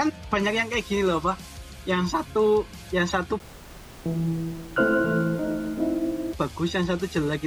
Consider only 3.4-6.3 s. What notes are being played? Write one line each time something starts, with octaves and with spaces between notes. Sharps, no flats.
E3
A3 C4 E4 C5 F6 F#6
E3 A3
D#4
C4 D#4 E4